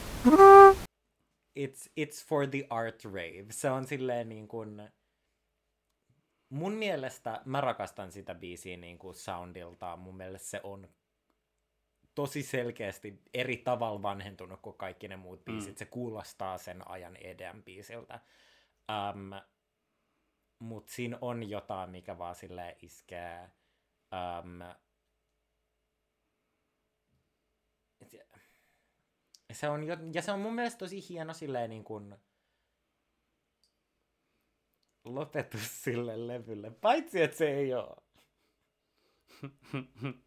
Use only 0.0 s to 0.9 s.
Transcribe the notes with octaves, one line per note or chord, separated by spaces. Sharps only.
B3
D#4
G4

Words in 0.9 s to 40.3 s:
it's, it's for the art rave. Se on silleen niin kuin, mun mielestä mä rakastan sitä biisiä niin kuin soundiltaan. Mun mielestä se on tosi selkeästi eri tavalla vanhentunut kuin kaikki ne muut biisit. Mm. Se kuulostaa sen ajan EDM-biisiltä. Um, Mutta siinä on jotain, mikä vaan sille iskee. Um, se on, ja se on mun mielestä tosi hieno silleen niin kuin lopetus sille levylle, paitsi että se ei ole.